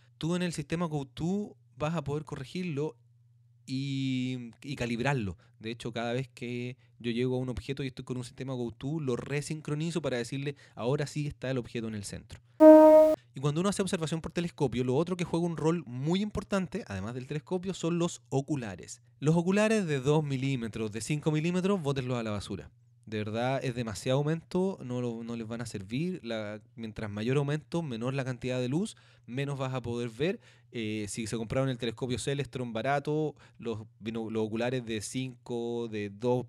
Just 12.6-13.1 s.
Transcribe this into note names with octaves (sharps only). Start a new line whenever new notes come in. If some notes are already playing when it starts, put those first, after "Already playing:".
Already playing: D#4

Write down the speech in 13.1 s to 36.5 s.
Y cuando uno hace observación por telescopio, lo otro que juega un rol muy importante, además del telescopio, son los oculares. Los oculares de 2 milímetros, de 5 milímetros, bótenlos a la basura. De verdad es demasiado aumento, no, no les van a servir. mientras mayor aumento, menor la cantidad de luz, menos vas a poder ver. Eh, si se compraron el telescopio Celestron barato, los, los oculares de 5, de 2